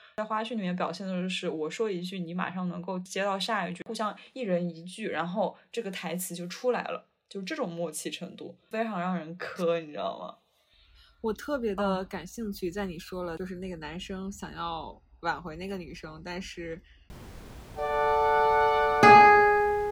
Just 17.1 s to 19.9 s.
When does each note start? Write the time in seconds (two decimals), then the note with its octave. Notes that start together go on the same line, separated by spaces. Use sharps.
17.78 A4 D5 F#5
19.03 G#4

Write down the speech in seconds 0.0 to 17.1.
在花絮里面表现的就是我说一句，你马上能够接到下一句，互相一人一句，然后这个台词就出来了，就这种默契程度非常让人磕，你知道吗？我特别的感兴趣，在你说了，就是那个男生想要挽回那个女生，但是。